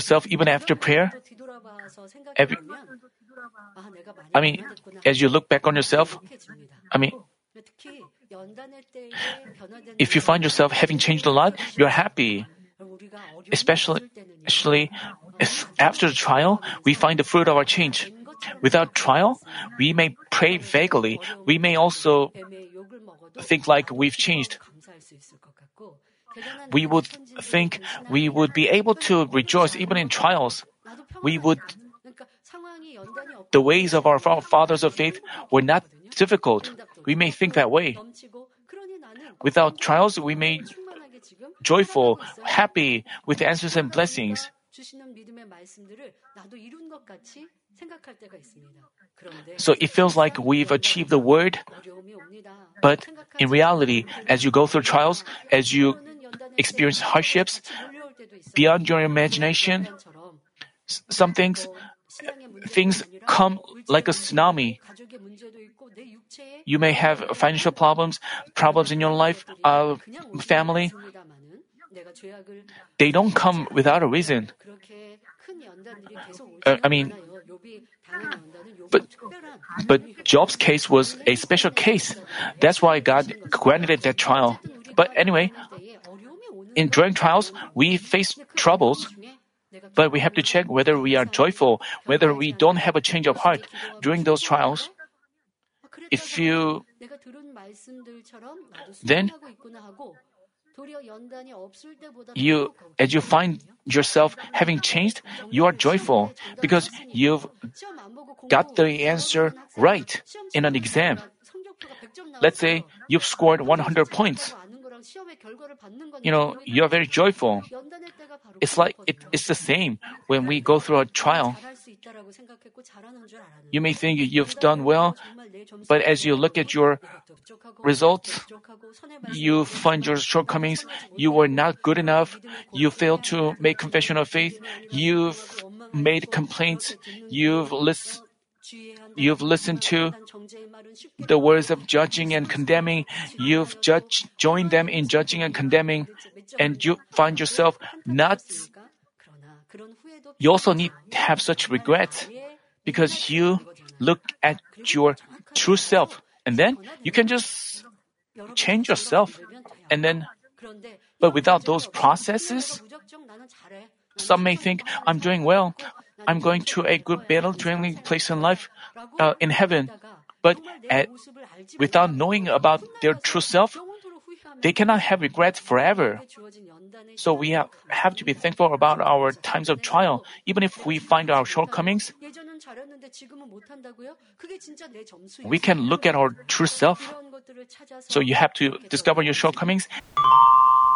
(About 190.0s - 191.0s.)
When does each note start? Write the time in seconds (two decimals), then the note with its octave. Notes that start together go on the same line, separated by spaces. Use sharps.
190.17 D6
190.24 C6
190.31 A#5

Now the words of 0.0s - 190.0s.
yourself even after prayer? You, I mean, as you look back on yourself, I mean, if you find yourself having changed a lot, you're happy. Especially, especially if after the trial, we find the fruit of our change. Without trial, we may pray vaguely. We may also think like we've changed. We would think we would be able to rejoice even in trials. We would the ways of our fathers of faith were not difficult. We may think that way. Without trials, we may joyful, happy with answers and blessings. So it feels like we've achieved the word, but in reality, as you go through trials, as you experience hardships beyond your imagination, some things things come like a tsunami. You may have financial problems, problems in your life, uh, family. They don't come without a reason. Uh, I mean, but but Job's case was a special case. That's why God granted that trial. But anyway, in during trials, we face troubles. But we have to check whether we are joyful, whether we don't have a change of heart during those trials. If you then you as you find yourself having changed, you are joyful because you've got the answer right in an exam. Let's say you've scored 100 points you know, you are very joyful. It's like it, it's the same when we go through a trial. You may think you've done well, but as you look at your results, you find your shortcomings. You were not good enough. You failed to make confession of faith. You've made complaints. You've listened You've listened to the words of judging and condemning. You've judged, joined them in judging and condemning, and you find yourself not. You also need to have such regrets because you look at your true self, and then you can just change yourself, and then. But without those processes, some may think I'm doing well. I'm going to a good battle dwelling place in life, uh, in heaven. But at, without knowing about their true self, they cannot have regrets forever. So we have, to be thankful about our times of trial, even if we find our shortcomings. We can look at our true self. So you have to discover your shortcomings